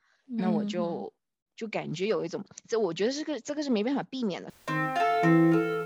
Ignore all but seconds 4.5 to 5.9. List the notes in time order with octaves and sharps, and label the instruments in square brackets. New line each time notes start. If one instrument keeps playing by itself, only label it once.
[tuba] D#3 [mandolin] C4
[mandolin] F4 A4
[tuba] E3 [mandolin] C4
[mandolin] F4 A4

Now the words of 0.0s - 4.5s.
那我嗯就就感觉有一种，这我觉得这个这个是没办法避免的。